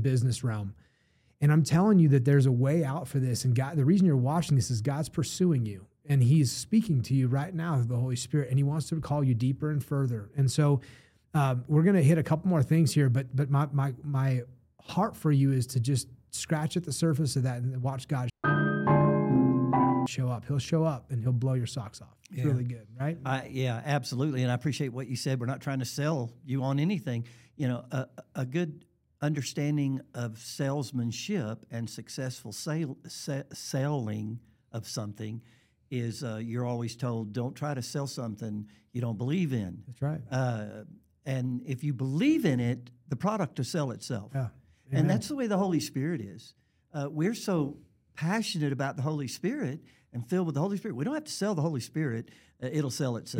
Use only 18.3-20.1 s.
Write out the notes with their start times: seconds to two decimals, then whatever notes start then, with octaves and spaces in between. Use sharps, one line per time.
18.44 D3 F3 G#3 D4 D#6 G6
18.86 D3 F3 G#3 D4 G#5 C6
19.29 C3 F3 B3 D4
19.72 C3 F3 B3 D4 G5 B5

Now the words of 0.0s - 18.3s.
business realm and I'm telling you that there's a way out for this. And God, the reason you're watching this is God's pursuing you and He's speaking to you right now through the Holy Spirit, and He wants to call you deeper and further. And so um, we're going to hit a couple more things here, but but my my my heart for you is to just scratch at the surface of that and watch God